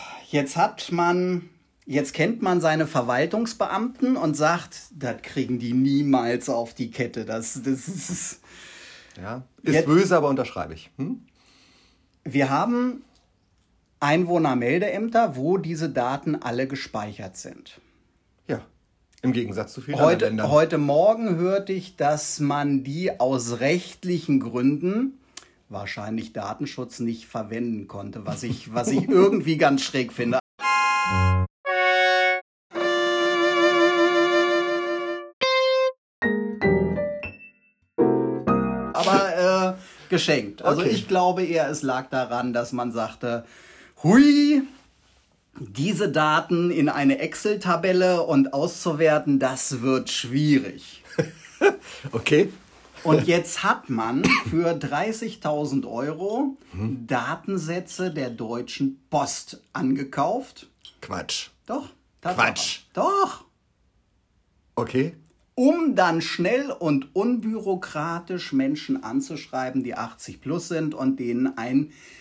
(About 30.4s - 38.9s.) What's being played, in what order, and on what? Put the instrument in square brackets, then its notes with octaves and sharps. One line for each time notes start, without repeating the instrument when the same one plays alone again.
[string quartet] G#5 C6 F6
[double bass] F#2
[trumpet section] F#4 C#5
[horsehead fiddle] F4 D5
[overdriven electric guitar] C5
[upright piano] G#3 A#3 A#6
E1 F#3 G3 G4 B6
D5
E7
C3 A3 C4 E4 F#4 A#4
C2 A#3 D#6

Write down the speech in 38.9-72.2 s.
Aber äh, geschenkt. Also Okay. ich glaube eher, es lag daran, dass man sagte, hui, diese Daten in eine Excel-Tabelle und auszuwerten, das wird schwierig. Okay. Und jetzt hat man für 30.000 Euro Datensätze der Deutschen Post angekauft. Quatsch. Doch. Quatsch. Doch. Okay. Um dann schnell und unbürokratisch Menschen anzuschreiben, die 80 plus sind und denen einen